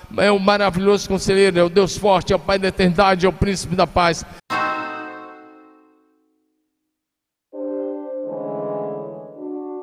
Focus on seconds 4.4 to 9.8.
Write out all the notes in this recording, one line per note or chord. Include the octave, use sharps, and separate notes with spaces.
C4 D#4 F#4 A4 C5
D4 G4 C5
D3 E3 F3 G#3 A3 C#4
D4 F#4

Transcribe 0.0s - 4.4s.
é o maravilhoso conselheiro, é o Deus forte, é o Pai da eternidade, é o Príncipe da paz.